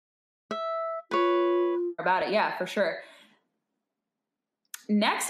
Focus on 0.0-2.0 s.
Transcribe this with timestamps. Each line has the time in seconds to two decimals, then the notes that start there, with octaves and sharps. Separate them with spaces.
0.51 E5
1.11 F4 B4 C#5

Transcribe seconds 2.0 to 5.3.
about it. Yeah, for sure. Next,